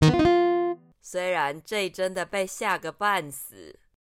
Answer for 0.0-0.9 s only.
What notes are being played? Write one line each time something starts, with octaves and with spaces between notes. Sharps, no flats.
D#3
B3
F4
D#4
F4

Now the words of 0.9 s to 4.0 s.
虽然这真的被吓个半死，